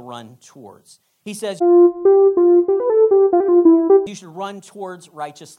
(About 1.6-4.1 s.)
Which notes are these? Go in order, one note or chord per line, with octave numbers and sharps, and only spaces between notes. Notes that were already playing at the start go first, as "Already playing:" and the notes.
Already playing: F4
G4
F4
G4
B4
A4
G4
F4
G4
F4
E4
G4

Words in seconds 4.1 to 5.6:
you should run towards righteous